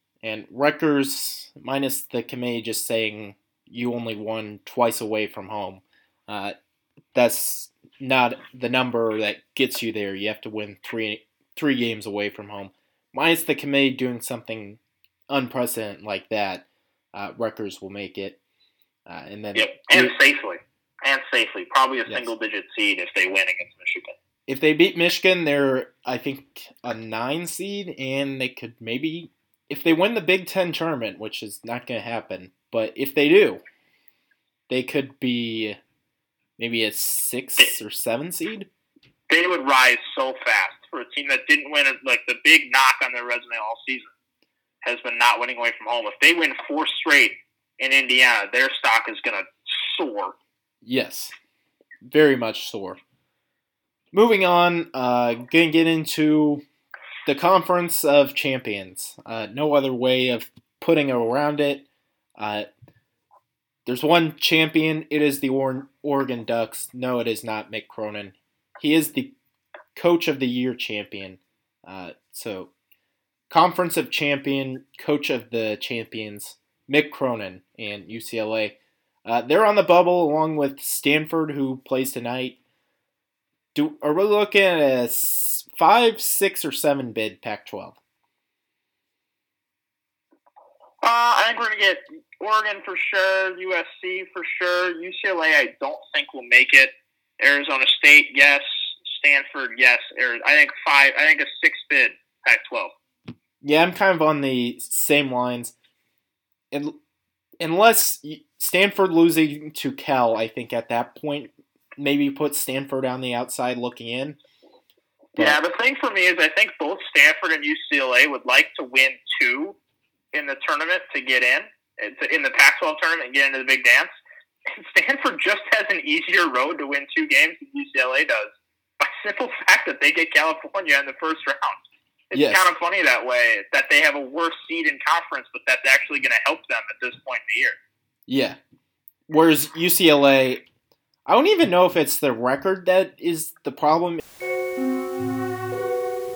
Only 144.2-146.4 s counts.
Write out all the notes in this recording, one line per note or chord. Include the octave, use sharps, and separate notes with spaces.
F#4 C5 C#7
C4
A2
G4 B4 F#5